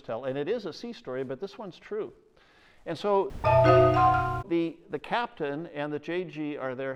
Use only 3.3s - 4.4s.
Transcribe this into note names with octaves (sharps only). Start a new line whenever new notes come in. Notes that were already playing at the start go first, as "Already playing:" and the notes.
F#2 B2 D#5 E5 A5
D#4 F#4 C5 E5 F5 D#6
F5 F#5 C6 F6
F6